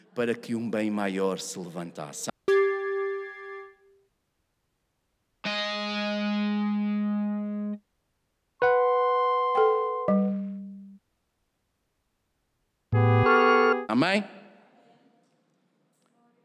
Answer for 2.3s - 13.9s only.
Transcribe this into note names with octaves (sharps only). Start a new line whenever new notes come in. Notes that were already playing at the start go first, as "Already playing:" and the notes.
G4 D6 G#6 A6 C7
G#3 D#5
B4 F#5 C6
A4 G5
G3
A2 B3 G4 G#4
A4 C#6 F6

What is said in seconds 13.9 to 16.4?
Amém?